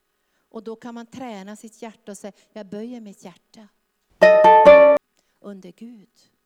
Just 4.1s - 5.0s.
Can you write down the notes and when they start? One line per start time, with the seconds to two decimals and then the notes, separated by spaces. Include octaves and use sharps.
4.21 A4 D#5
4.44 A4
4.65 C#4 D5